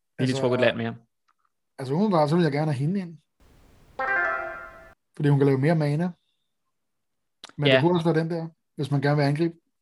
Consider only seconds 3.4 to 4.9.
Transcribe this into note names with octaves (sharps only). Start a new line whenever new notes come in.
C4
G4
F4
E5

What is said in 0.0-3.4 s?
altså, lige trukket et land mere. Altså umiddelbart, så vil jeg gerne have hende ind,